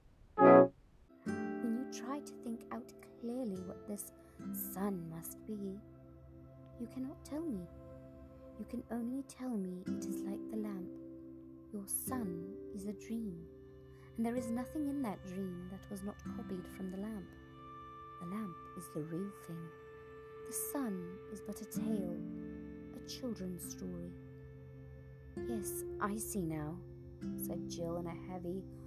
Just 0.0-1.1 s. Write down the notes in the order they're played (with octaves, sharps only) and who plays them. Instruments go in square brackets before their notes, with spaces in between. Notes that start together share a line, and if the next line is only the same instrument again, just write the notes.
[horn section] B2 F#3 C#4 E4 G#4